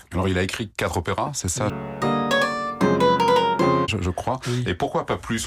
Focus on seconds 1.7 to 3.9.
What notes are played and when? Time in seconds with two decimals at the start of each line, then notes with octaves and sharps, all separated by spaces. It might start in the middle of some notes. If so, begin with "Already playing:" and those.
Already playing: C#2 C#3 F#3 A3
2.02 D3 G3 A#3 D#5
2.31 C#5
2.41 D5
2.81 F#2 C#3 F3 G#3 C4 C5
3.00 B4
3.20 A#4
3.28 B4
3.36 A#4
3.59 F2 C#3 F3 C5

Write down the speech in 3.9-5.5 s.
je, je crois. Oui Et pourquoi pas plus?